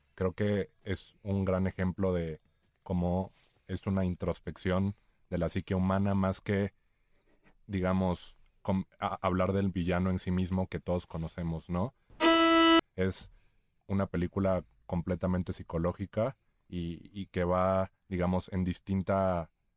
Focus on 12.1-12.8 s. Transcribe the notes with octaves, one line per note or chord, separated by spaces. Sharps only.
E4